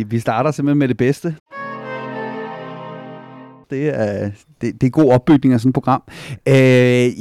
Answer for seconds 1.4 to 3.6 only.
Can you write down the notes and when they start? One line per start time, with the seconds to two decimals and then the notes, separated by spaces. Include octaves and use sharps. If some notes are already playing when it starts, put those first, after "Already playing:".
1.52 C3 E3 A3 C4 D#4 C#5
1.83 C5
2.14 A4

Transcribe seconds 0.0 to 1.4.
vi starter simpelthen med det bedste.